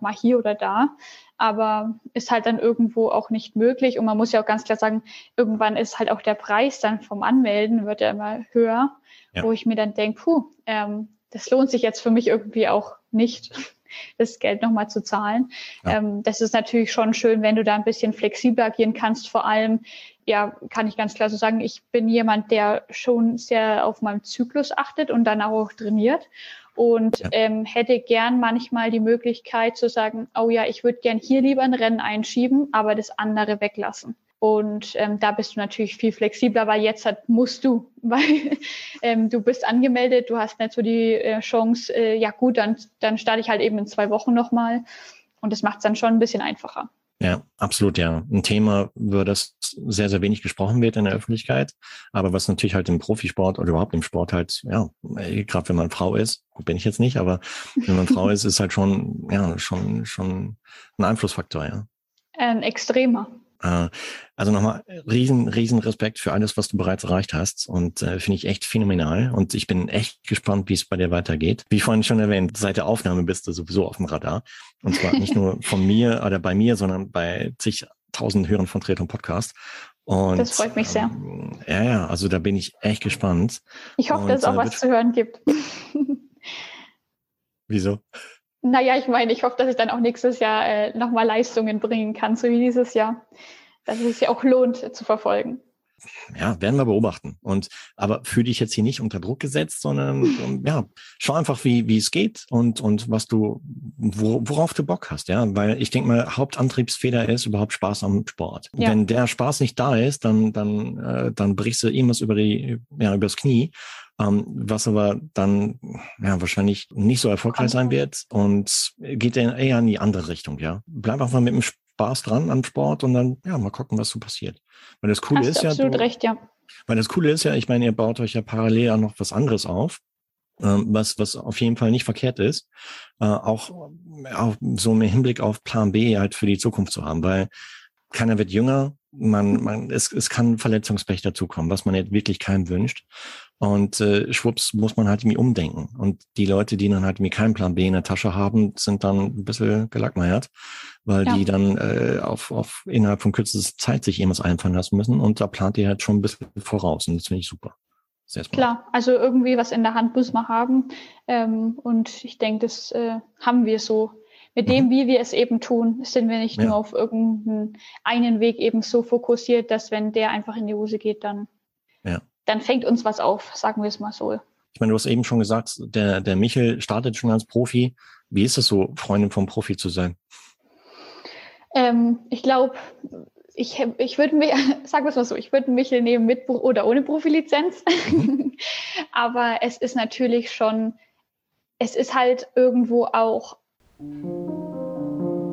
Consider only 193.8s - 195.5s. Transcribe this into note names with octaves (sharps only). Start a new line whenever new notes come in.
D3
F3
D#4
C4
D3
F3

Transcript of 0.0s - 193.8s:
mal hier oder da aber ist halt dann irgendwo auch nicht möglich. Und man muss ja auch ganz klar sagen, irgendwann ist halt auch der Preis dann vom Anmelden wird ja immer höher, ja. wo ich mir dann denke, puh, ähm, das lohnt sich jetzt für mich irgendwie auch nicht, das Geld nochmal zu zahlen. Ja. Ähm, das ist natürlich schon schön, wenn du da ein bisschen flexibler agieren kannst. Vor allem, ja, kann ich ganz klar so sagen, ich bin jemand, der schon sehr auf meinen Zyklus achtet und dann auch trainiert und ja. ähm, hätte gern manchmal die Möglichkeit zu sagen, oh ja, ich würde gern hier lieber ein Rennen einschieben, aber das andere weglassen. Und ähm, da bist du natürlich viel flexibler, weil jetzt hat, musst du, weil ähm, du bist angemeldet, du hast nicht so die äh, Chance, äh, ja gut, dann, dann starte ich halt eben in zwei Wochen nochmal. Und das macht es dann schon ein bisschen einfacher. Ja, absolut, ja. Ein Thema, über das sehr, sehr wenig gesprochen wird in der Öffentlichkeit, aber was natürlich halt im Profisport oder überhaupt im Sport halt, ja, gerade wenn man Frau ist, bin ich jetzt nicht, aber wenn man Frau ist, ist halt schon, ja, schon, schon ein Einflussfaktor, ja. Ein extremer. Äh, also nochmal riesen, riesen Respekt für alles, was du bereits erreicht hast und äh, finde ich echt phänomenal und ich bin echt gespannt, wie es bei dir weitergeht. Wie vorhin schon erwähnt, seit der Aufnahme bist du sowieso auf dem Radar und zwar nicht nur von mir oder bei mir, sondern bei zigtausend Hörern von Triathlon Podcast. Und, das freut mich sehr. Ähm, ja, ja, also da bin ich echt gespannt. Ich hoffe, und, dass es auch äh, was zu hören gibt. Wieso? Naja, ich meine, ich hoffe, dass ich dann auch nächstes Jahr äh, nochmal Leistungen bringen kann, so wie dieses Jahr. Dass es sich auch lohnt äh, zu verfolgen. Ja, werden wir beobachten. Und aber fühle dich jetzt hier nicht unter Druck gesetzt, sondern um, ja, schau einfach, wie wie es geht und und was du wo, worauf du Bock hast, ja, weil ich denke mal Hauptantriebsfeder ist überhaupt Spaß am Sport. Ja. Wenn der Spaß nicht da ist, dann dann äh, dann brichst du irgendwas über die ja übers Knie ähm, was aber dann ja wahrscheinlich nicht so erfolgreich sein wird und geht dann eher in die andere Richtung, ja. Bleib einfach mit dem Spaß dran am Sport und dann ja mal gucken, was so passiert. Weil das Coole Hast ist ja, absolut du, recht, ja. Weil das Coole ist ja, ich meine, ihr baut euch ja parallel ja noch was anderes auf. Ähm, was, was auf jeden Fall nicht verkehrt ist, äh, auch, auch so im Hinblick auf Plan B halt für die Zukunft zu haben, weil keiner wird jünger, man, man, es, es kann Verletzungspech dazukommen, was man jetzt wirklich keinem wünscht. Und äh, schwupps muss man halt irgendwie umdenken. Und die Leute, die dann halt irgendwie keinen Plan B in der Tasche haben, sind dann ein bisschen gelackmeiert, weil ja. die dann äh, auf, auf innerhalb von kürzester Zeit sich irgendwas einfallen lassen müssen. Und da plant ihr halt schon ein bisschen voraus. Und das finde ich super. Klar, also irgendwie was in der Hand muss man haben. Ähm, und ich denke, das äh, haben wir so. Mit dem, mhm. wie wir es eben tun, sind wir nicht ja. nur auf irgendeinen einen Weg eben so fokussiert, dass wenn der einfach in die Hose geht, dann ja dann fängt uns was auf, sagen wir es mal so. Ich meine, du hast eben schon gesagt, der, der Michel startet schon als Profi. Wie ist es so, Freundin vom Profi zu sein? Ähm, ich glaube, ich, ich würde mir, sagen wir es mal so, ich würde Michel nehmen mit oder ohne Profilizenz. Mhm. Aber es ist natürlich schon, es ist halt irgendwo auch